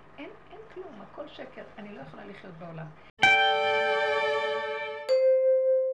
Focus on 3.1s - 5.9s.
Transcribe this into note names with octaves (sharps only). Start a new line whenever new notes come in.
A4 D5 G5
C5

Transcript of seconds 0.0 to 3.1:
אין, אין כלום, הכל שקר. אני לא יכולה לחיות בעולם.